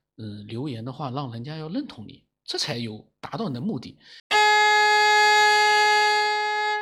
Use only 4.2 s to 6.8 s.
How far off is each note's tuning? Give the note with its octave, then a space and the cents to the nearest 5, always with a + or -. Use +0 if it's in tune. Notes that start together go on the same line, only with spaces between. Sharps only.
G#4 +25